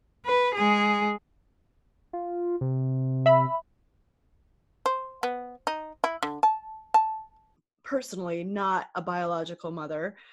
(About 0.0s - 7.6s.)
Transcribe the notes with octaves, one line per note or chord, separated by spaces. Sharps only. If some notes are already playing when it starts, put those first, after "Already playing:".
B4
G#3 G#4
F4
C3
E5 B5
C5
B3
D#4
E4
D3
A5
A5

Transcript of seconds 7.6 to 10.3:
personally not a biological mother,